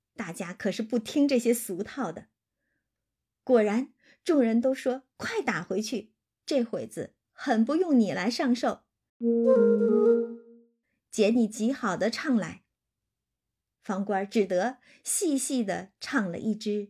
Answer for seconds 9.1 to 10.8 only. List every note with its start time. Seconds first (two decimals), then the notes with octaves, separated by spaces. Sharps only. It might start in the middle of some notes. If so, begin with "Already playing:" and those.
9.22 A#3
9.45 C5
9.56 G#3 A#4
9.79 A#4
9.88 A#3 G#4
10.06 A#4